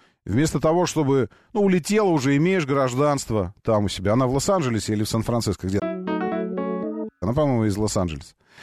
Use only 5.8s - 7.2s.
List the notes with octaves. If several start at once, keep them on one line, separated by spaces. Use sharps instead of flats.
F#3 E4
A3 D#4
F#4
F#3 E4
A3 C#4
D#4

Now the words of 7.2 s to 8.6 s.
Она, по-моему, из Лос-Анджелеса.